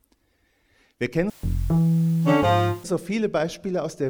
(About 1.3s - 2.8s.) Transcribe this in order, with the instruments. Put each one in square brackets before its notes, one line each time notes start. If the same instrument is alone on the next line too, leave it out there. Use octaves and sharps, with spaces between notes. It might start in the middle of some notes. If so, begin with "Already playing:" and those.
[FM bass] F1
E3
[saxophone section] D3 C#4
[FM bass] G#2 [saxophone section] F3